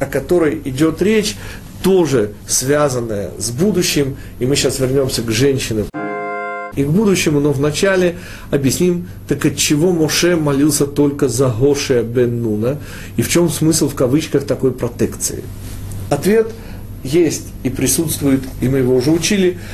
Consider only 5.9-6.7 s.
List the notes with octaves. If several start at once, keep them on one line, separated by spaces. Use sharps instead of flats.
D#3 G#3 C5 F5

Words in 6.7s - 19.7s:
и к будущему, но вначале объясним, так от чего Моше молился только за Гошея бен Нуна, и в чем смысл в кавычках такой протекции. Ответ есть и присутствует, и мы его уже учили,